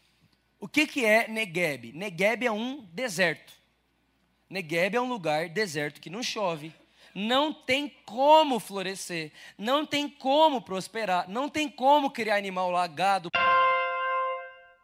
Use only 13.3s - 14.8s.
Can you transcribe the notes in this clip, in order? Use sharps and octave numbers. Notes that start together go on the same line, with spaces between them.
C5 F5